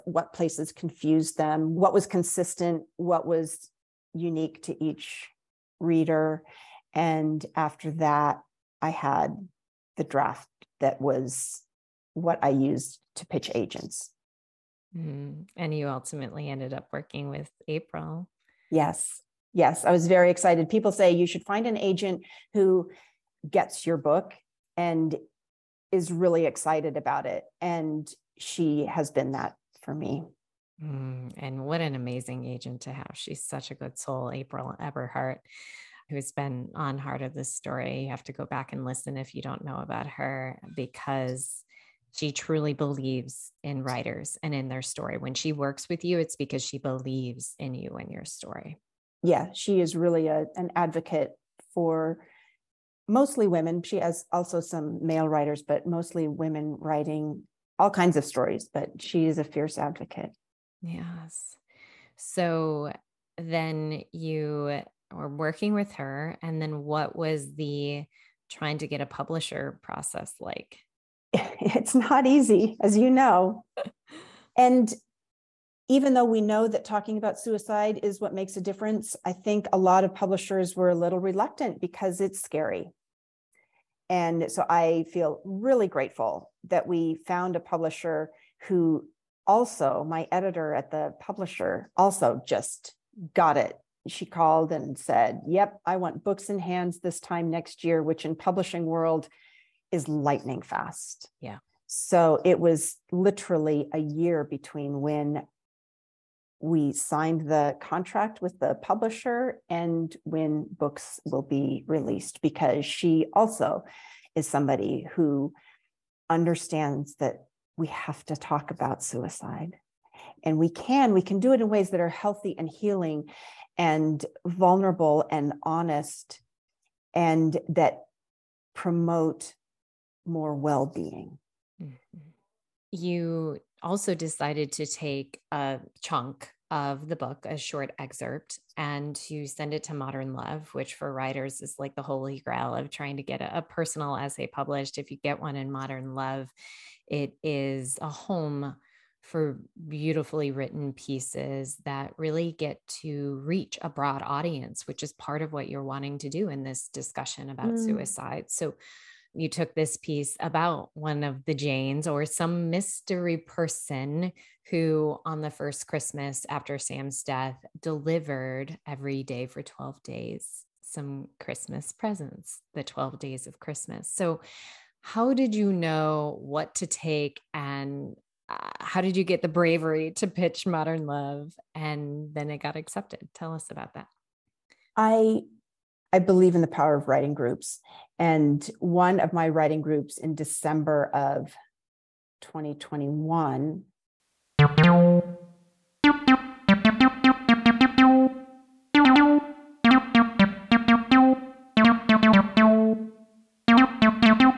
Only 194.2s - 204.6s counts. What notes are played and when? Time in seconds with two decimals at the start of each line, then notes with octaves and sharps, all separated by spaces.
194.59 D3
194.78 D#3
194.83 F3
196.04 D4
196.28 C4
196.69 G3
196.85 A3
197.00 C4
197.24 C4
197.49 A#3
197.66 A#3
197.81 C4
197.98 C4
198.95 D4
199.05 C4
199.16 D4
199.84 A#3
199.91 C4
200.15 A#3
200.39 G3
200.72 A#3
200.88 A#3
201.11 C4
201.77 A3
201.85 A#3
202.09 A3
202.23 A3
202.33 G3
202.57 A3
203.68 A#3
203.77 C4
204.02 A3
204.22 A#3
204.26 A3
204.40 C4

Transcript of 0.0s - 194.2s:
What places confused them? What was consistent? What was unique to each reader? And after that, I had the draft that was what I used to pitch agents. Mm. And you ultimately ended up working with April. Yes. Yes. I was very excited. People say you should find an agent who gets your book and is really excited about it. And she has been that for me. Mm, and what an amazing agent to have. She's such a good soul, April Eberhardt, who's been on Heart of the Story. You have to go back and listen if you don't know about her because she truly believes in writers and in their story. When she works with you, it's because she believes in you and your story. Yeah, she is really a, an advocate for mostly women. She has also some male writers, but mostly women writing all kinds of stories, but she is a fierce advocate. Yes. So then you were working with her. And then what was the trying to get a publisher process like? It's not easy, as you know. and even though we know that talking about suicide is what makes a difference, I think a lot of publishers were a little reluctant because it's scary. And so I feel really grateful that we found a publisher who also, my editor at the publisher, also just got it. She called and said, Yep, I want books in hands this time next year, which in publishing world is lightning fast. Yeah. So it was literally a year between when we signed the contract with the publisher and when books will be released because she also is somebody who understands that we have to talk about suicide and we can we can do it in ways that are healthy and healing and vulnerable and honest and that promote more well-being mm-hmm. you also decided to take a chunk of the book, a short excerpt, and to send it to Modern Love, which for writers is like the holy grail of trying to get a, a, personal essay published. If you get one in Modern Love, it is a home for beautifully written pieces that really get to reach a broad audience, which is part of what you're wanting to do in this discussion about mm. suicide. So, you took this piece about one of the Janes or some mystery person who, on the first Christmas after Sam's death, delivered every day for 12 days some Christmas presents, the 12 days of Christmas. So, how did you know what to take and uh, how did you get the bravery to pitch Modern Love and then it got accepted? Tell us about that. I I believe in the power of writing groups. And one of my writing groups in December of 2021,